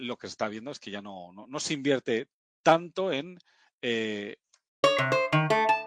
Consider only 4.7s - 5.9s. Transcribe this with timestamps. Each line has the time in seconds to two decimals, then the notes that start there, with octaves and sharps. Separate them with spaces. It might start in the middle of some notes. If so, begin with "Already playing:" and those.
4.84 C#5
4.98 C3
5.12 C5
5.32 D#3
5.50 A3
5.69 A5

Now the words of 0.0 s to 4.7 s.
lo que se está viendo es que ya no, no, se invierte tanto en eh,